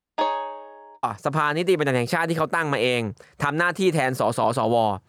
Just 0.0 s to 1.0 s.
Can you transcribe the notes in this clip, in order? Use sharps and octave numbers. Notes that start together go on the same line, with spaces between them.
D#4 G#4 C#5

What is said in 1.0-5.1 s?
สภานิติบัญญัติแห่งชาติที่เขาตั้งมาเองทำหน้าที่แทนสสสว